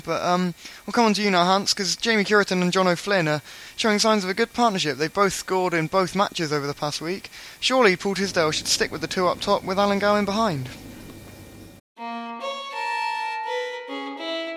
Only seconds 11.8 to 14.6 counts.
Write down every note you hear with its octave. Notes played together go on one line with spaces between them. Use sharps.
A#3
C#5
A#4 A5
A#4 B4
C#4 G#4
E4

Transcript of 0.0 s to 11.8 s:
But um, we'll come on to you now, Hans, because Jamie Cureton and John O'Flynn are showing signs of a good partnership. They've both scored in both matches over the past week. Surely Paul Tisdale should stick with the two up top with Alan Gowan behind.